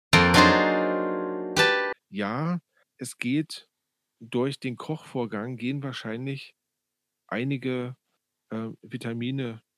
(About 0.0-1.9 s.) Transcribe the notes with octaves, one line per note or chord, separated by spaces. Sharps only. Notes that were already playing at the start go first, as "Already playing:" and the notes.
F2 A#3 A4 A#4 G5 G#5
F#3 D4 D#4 F4 G#4 C5
G4 B4 A5